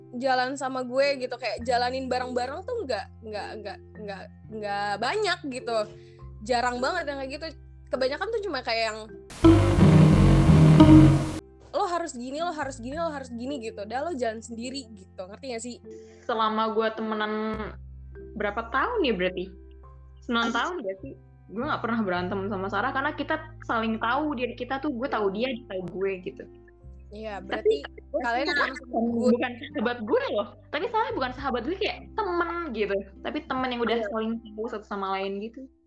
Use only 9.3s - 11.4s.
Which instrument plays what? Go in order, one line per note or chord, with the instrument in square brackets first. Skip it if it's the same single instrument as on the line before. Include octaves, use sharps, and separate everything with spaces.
[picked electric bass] G1 [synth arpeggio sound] E4
[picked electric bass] F#2 D#3 G3
F#1
E2 D#3 G3
[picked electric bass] F#1 [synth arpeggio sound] D#4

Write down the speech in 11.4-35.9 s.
lo harus gini lo harus gini lo harus gini gitu. Dah lo jalan sendiri gitu. Ngerti gak sih? Selama gue temenan berapa tahun ya berarti? 9 tahun ya sih gue nggak pernah berantem sama Sarah karena kita saling tahu diri kita tuh. Gue tahu dia dia tahu gue gitu Iya berarti kalian sama-sama good. bukan sahabat gue loh. Tapi Sarah bukan sahabat gue kayak temen gitu. Tapi temen yang udah saling tahu satu sama lain gitu.